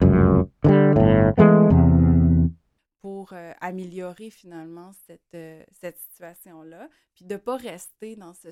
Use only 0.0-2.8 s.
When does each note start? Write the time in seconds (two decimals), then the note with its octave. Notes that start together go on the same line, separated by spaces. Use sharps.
0.02 F1 C#2 F#2
0.64 D3 D#3 G3
0.96 G1 A2
1.38 E3 G#3 A3 B3
1.70 E2 C3